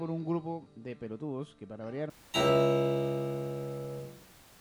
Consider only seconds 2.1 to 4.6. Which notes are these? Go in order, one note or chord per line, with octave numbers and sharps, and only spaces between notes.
C#2 E4 A#5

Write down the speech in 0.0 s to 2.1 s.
por un grupo de pelotudos que para variar